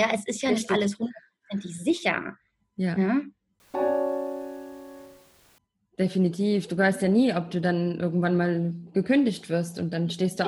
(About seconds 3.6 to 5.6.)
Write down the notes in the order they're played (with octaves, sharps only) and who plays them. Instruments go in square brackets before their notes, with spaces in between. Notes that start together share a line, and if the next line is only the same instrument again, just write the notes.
[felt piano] C#4 F#4 C#5 D5 G#5 A5